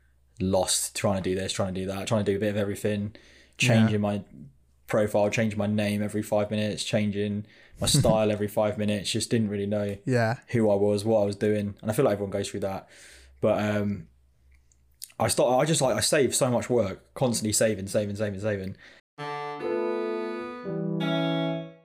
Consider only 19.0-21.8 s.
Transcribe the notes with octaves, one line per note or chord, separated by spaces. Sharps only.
D3
A3 B3 F4 A4 B4
E3 G3
C#4 E5 G#5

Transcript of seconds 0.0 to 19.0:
lost, trying to do this, trying to do that, trying to do a bit of everything, changing my profile, changing my name every five minutes, changing my style every five minutes. Just didn't really know Yeah, who I was, what I was doing, and I feel like everyone goes through that. But um, I start. I just like I saved so much work, constantly saving, saving, saving, saving,